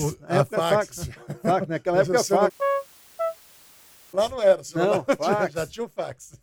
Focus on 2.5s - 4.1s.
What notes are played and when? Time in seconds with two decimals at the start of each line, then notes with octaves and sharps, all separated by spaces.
2.60 C#5
3.20 E5